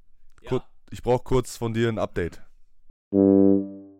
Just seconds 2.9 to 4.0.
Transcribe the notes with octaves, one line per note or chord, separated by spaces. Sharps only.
G2